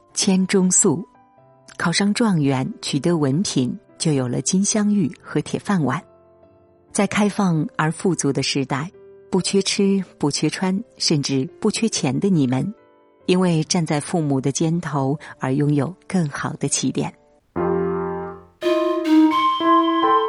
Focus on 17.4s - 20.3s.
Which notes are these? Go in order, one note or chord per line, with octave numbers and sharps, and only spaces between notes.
F2 F4 G4
E4 F4 D#5
D#4
C6 C#7
E4
A4 G5 B5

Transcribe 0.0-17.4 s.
千钟粟。考上状元，取得文凭，就有了金镶玉和铁饭碗。在开放而富足的时代。不缺吃，不缺穿，甚至不缺钱的你们，因为站在父母的肩头而拥有更好的起点，